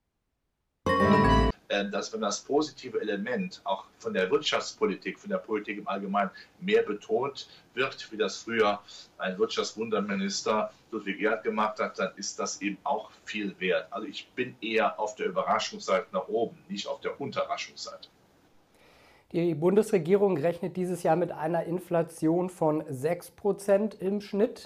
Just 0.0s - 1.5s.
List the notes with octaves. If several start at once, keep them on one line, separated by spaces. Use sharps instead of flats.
C#4 A#4 C5 C#6 A#6
A2 D3 G3 G#3 E4 G4 A#6
A4 B5 A#6
A1 C4 B5 G#6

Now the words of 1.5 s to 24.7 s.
äh, dass wenn das positive Element auch von der Wirtschaftspolitik, von der Politik im Allgemeinen mehr betont wird, wie das früher ein Wirtschaftswunderminister Ludwig Erd gemacht hat, dann ist das eben auch viel wert. Also ich bin eher auf der Überraschungsseite nach oben, nicht auf der Unterraschungsseite. Die Bundesregierung rechnet dieses Jahr mit einer Inflation von 6 Prozent im Schnitt.